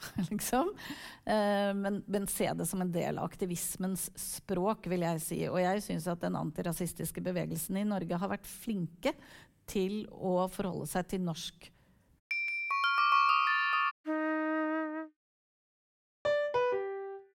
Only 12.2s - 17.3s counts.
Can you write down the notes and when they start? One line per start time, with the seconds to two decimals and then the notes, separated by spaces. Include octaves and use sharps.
12.31 D7
12.48 D7
12.71 C#6
12.84 F6
12.98 D6
13.12 C#6
13.29 D#6
13.47 A6
13.73 D#6
14.05 D#4
16.25 D5
16.54 B4
16.72 G4